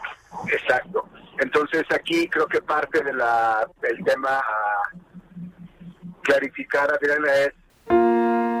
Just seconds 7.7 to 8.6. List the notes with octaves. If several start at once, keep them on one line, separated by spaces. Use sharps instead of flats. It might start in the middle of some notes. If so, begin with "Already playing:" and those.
A#3 F4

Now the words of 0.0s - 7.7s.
Exacto. Entonces aquí creo que parte de la del tema a clarificar, Adriana, es